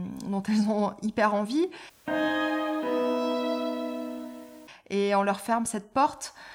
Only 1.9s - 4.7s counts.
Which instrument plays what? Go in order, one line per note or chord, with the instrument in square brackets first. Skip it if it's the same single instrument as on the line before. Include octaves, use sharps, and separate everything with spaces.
[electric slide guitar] D#4 [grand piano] C5 E5 G6 [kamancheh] D#5 G#5
[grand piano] B3 [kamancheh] E5